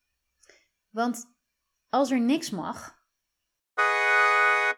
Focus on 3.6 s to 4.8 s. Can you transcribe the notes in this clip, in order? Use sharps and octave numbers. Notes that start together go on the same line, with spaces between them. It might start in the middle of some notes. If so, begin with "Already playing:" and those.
G#4 B4 D#5 F#5 C#6 D#6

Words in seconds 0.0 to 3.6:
Want als er niks mag,